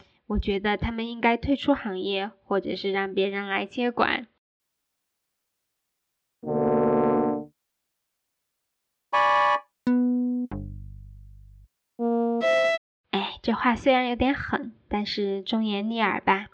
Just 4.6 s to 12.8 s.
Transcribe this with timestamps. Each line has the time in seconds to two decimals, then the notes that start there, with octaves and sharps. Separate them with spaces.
6.45 D2 B2 D3 A#3
9.13 D5 G#5 B5 C#6
9.87 B3
10.52 G1
12.00 A#3
12.43 C5 E5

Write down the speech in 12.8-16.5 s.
哎，这话虽然有点狠，但是忠言逆耳吧。